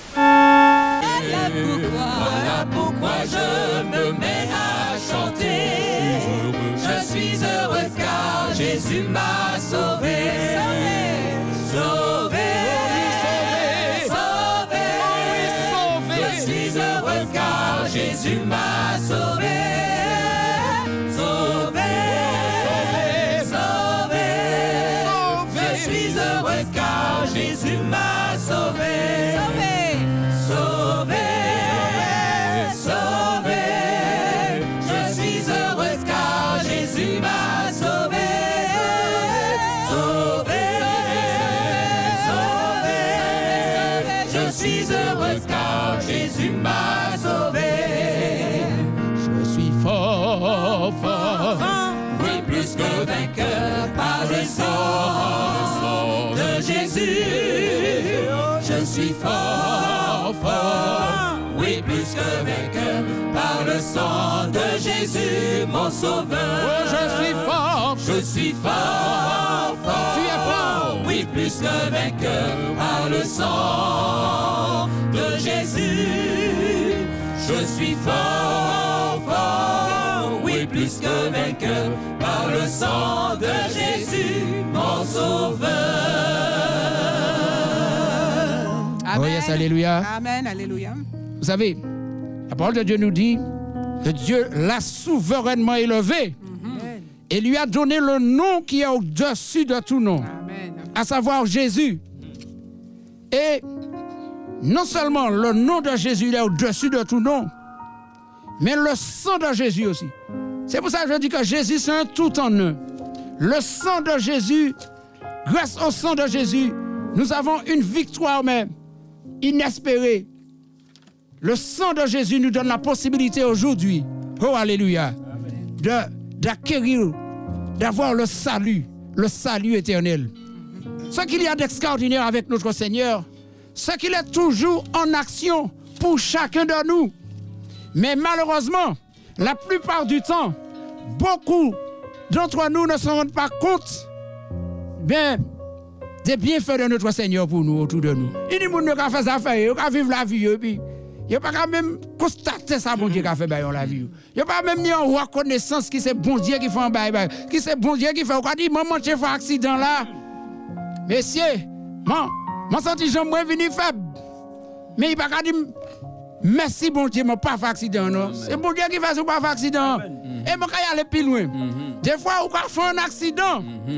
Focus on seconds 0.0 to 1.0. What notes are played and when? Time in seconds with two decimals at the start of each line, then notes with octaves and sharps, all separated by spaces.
0.15 C#4 A5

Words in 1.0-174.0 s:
Voilà pourquoi, voilà pourquoi je me mets à chanter. Je suis heureuse car Jésus m'a sauvé. Sauvé, sauvé, sauvé. Je suis heureuse car Jésus m'a sauvé. Jésus m'a sauvé. Sauvé, sauvé, Je suis heureuse car Jésus m'a sauvé. Sauvé, sauvé, Je suis heureuse car Jésus m'a sauvé. Je suis fort, fort. Plus que vainqueur par le sang de Jésus. Je suis fort, fort. Oui, plus que vainqueur par le sang de Jésus, mon sauveur. je suis fort. Je suis fort, fort. Tu es fort. Oui, plus que vainqueur par le sang de Jésus. Je suis fort, fort. Oui, plus que vainqueur par le sang de Jésus, mon sauveur. Oh yes, alléluia. Amen, alléluia. Vous savez, la parole de Dieu nous dit que Dieu l'a souverainement élevé et lui a donné le nom qui est au-dessus de tout nom, à savoir Jésus. Et non seulement le nom de Jésus est au-dessus de tout nom, mais le sang de Jésus aussi. C'est pour ça que je dis que Jésus c'est un tout en un. Le sang de Jésus grâce au sang de Jésus, nous avons une victoire même inespérée. Le sang de Jésus nous donne la possibilité aujourd'hui, oh alléluia, d'acquérir, d'avoir le salut, le salut éternel. Ce qu'il y a d'extraordinaire avec notre Seigneur, c'est qu'il est toujours en action pour chacun de nous. Mais malheureusement, la plupart du temps, beaucoup d'entre nous ne se rendent pas compte bien, des bienfaits de notre Seigneur pour nous, autour de nous. Il des gens qui ont fait ça, ils ont vivre la vie, il n'y a pas même constater ça, bon Dieu, qui a fait dans la vie. Il n'y a pas même ni en reconnaissance qui c'est bon Dieu qui fait un bail, bail, qui c'est bon Dieu qui fait. On dit, maman, tu fait accident là. Messieurs, mon, mon senti j'en moins venu faible. Mais il pas dire merci bon Dieu, mon pas fait accident non. C'est bon Dieu qui fait pas fait accident. Et mon y aller plus loin. Des fois on a fait un accident.